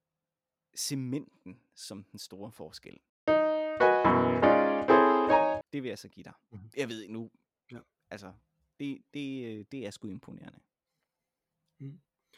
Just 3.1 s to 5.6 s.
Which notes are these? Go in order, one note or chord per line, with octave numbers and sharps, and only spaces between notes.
D#4
F#4 B4 D#5 G#5
F#2 B2 E3
G#3 C#4 D#4 F4 D5
C4 E4 G#4 A4 C5 C#5
D#4 C#5 G#5 A#5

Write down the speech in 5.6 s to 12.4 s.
Det vil jeg så give dig. Mm-hmm. Jeg ved nu, ja. altså, det, det, det er sgu imponerende. Mm.